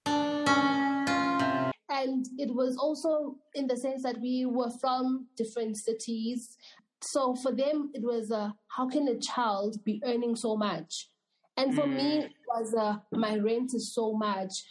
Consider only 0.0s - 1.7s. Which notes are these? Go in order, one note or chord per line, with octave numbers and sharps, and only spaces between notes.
D4
C#4
F4
C3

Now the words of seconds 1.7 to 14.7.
And it was also in the sense that we were from different cities. So for them it was a how can a child be earning so much? And for mm. me it was a my rent is so much.